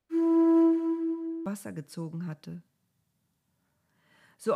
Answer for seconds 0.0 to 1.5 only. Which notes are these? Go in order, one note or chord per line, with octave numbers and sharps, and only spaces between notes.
E4